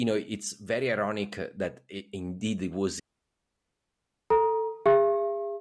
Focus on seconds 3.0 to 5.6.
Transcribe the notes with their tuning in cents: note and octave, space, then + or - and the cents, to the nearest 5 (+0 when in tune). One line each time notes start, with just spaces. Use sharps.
A4 +10 A#5 +20
G#4 -40 E5 +45 C#6 -45